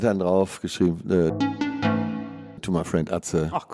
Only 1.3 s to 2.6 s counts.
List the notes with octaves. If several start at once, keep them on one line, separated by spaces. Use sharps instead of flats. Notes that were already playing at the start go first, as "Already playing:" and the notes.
Already playing: G#2 E3 A3
C#4
D4
G#2 E3 A3 C#4